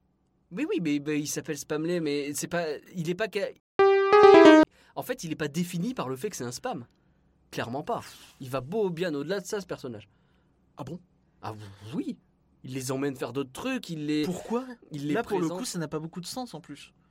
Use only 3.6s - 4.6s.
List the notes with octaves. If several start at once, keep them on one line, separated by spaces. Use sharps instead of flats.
G4
G#4
G4
E4
D#4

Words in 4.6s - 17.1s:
En fait, il est pas défini par le fait que c'est un spam. Clairement pas. Il va beau bien au-delà de ça, ce personnage. Ah bon? Ah oui. Il les emmène faire d'autres trucs, il les. Pourquoi? il les Là, pour le coup, ça n'a pas beaucoup de sens en plus.